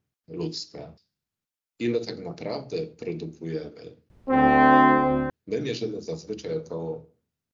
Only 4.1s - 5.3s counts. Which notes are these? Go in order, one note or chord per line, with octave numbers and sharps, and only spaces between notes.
D2 C4